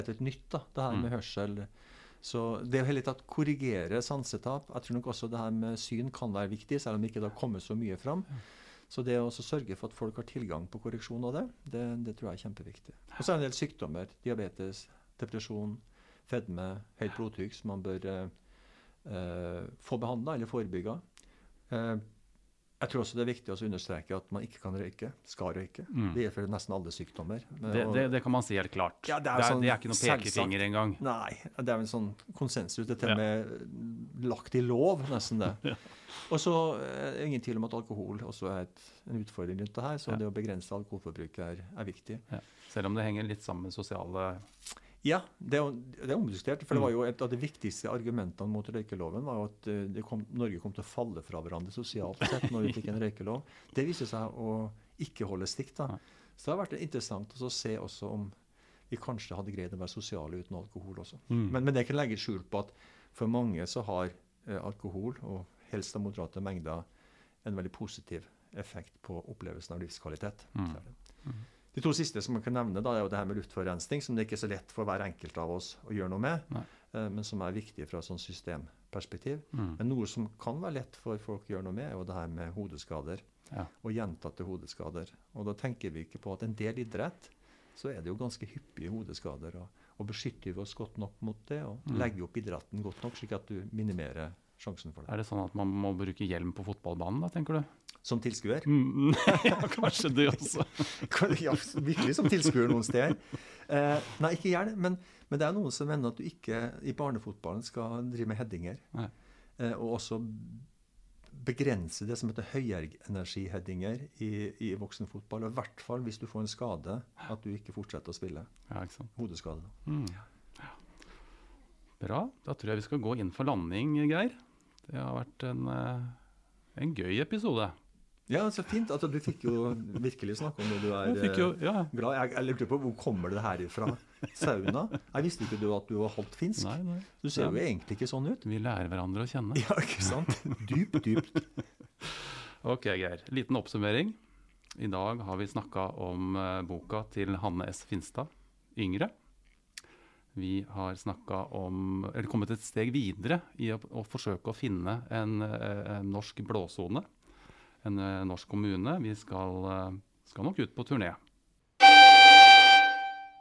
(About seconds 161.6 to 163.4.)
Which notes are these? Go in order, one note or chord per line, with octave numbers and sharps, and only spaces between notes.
G5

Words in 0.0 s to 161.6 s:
rett og slett nytt, da, det her mm. med hørsel. Så det å hele tatt korrigere sansetap Jeg tror nok også det her med syn kan være viktig, selv om det ikke har kommet så mye fram. Så det å sørge for at folk har tilgang på korreksjon av det, det, det tror jeg er kjempeviktig. Og så er det en del sykdommer. Diabetes, depresjon fedme, høyt blodtrykk som man bør eh, få behandla eller forebygga. Eh, jeg tror også det er viktig å understreke at man ikke kan røyke, skal røyke. Mm. Det gjelder nesten alle sykdommer. Det, det, det, kan man si helt klart. Ja, det, er det, er, sånn, det, er, ikke noen pekefinger engang. Nei, det er en sånn konsensus. Det er til og med lagt i lov, nesten det. ja. Og så er det ingen tvil om at alkohol også er et, en utfordring rundt det her. Så ja. det å begrense alkoholforbruket er, er viktig. Selv om det henger litt sammen med sosiale ja, det er, det er omdiskutert. For det var jo et av de viktigste argumentene mot røykeloven var jo at eh, kom, Norge kom til å falle fra hverandre sosialt sett når vi fikk en røykelov. Det viste seg å ikke holde stikk. da. Så det har vært interessant å se også om vi kanskje hadde greid å være sosiale uten alkohol også. Mm. Men, men, det kan legge skjul på at for mange så har eh, alkohol, og helst av moderate mengder, en veldig positiv effekt på opplevelsen av livskvalitet. Mm. De to siste som man kan nevne, da, er jo det her med luftforurensning, som det ikke er så lett for hver enkelt av oss å gjøre noe med, Nei. men som er viktig fra et sånt systemperspektiv. Mm. Men noe som kan være lett for folk å gjøre noe med, er jo det her med hodeskader. Ja. Og gjentatte hodeskader. Og da tenker vi ikke på at en del idrett så er det jo ganske hyppige hodeskader. Og, og beskytter vi oss godt nok mot det, og mm. legger opp idretten godt nok, slik at du minimerer sjansen for det. Er det sånn at man må bruke hjelm på fotballbanen, da, tenker du? Som tilskuer? Mm, ja, kanskje det også. ja, virkelig som tilskuer noen steder. Eh, nei, ikke gjerne, men, men, det er noen som mener at du ikke i barnefotballen skal drive med headinger. Eh, og også begrense det som heter høyenergiheadinger i, i voksenfotball. Og i hvert fall hvis du får en skade, at du ikke fortsetter å spille. Ja, ikke sant? Hodeskade. Mm. Ja. Bra. Da tror jeg vi skal gå inn for landing, Geir. Det har vært en, eh, en gøy episode. Ja, så fint. Altså, du fikk jo virkelig snakke om det du er jeg jo, ja. glad glad Jeg, jeg lurte på hvor kommer det her ifra? Sauna? Jeg visste ikke du at du var halvt finsk. Nei, nei. Du ser jo egentlig ikke sånn ut. Vi lærer hverandre å kjenne. Ja, ikke sant? Dypt, dypt. ok, Geir. Liten oppsummering. I dag har vi snakka om uh, boka til Hanne S. Finstad, 'Yngre'. Vi har om, eller kommet et steg videre i å, å forsøke å finne en, uh, en norsk blåsone en en norsk kommune. Vi skal, eh, skal, nok ut på turné.